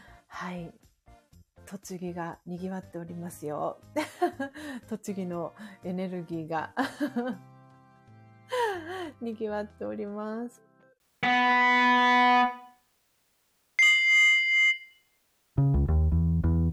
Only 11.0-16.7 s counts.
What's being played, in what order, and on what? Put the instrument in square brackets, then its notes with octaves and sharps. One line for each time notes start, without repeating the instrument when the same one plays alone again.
[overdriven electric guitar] B3
[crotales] C7 F#7
[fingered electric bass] C#3
C#2
D#2
E2
E2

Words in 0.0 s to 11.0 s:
はい。栃木が賑わっておりますよ。栃木のエネルギーが賑わっております。